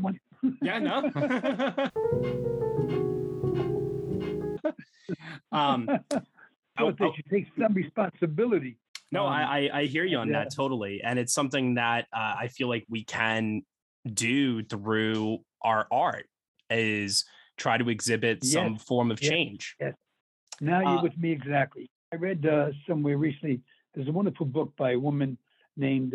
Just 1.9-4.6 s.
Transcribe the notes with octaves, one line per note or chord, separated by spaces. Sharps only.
A4
A#4
C#2 B2 F#3 B4
A#4
A4
E2 C3 D#3 G#4
F#4
C#2 C3 E3 F#4
F4
G4
G#4
G4
D#2 D#3 F#3 G#4
G#4
G#4